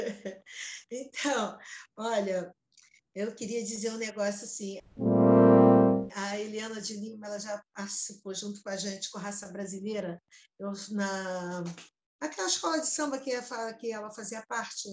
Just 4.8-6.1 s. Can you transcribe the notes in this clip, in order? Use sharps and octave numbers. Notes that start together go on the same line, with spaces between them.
A#2 G3 A3 A#3 C4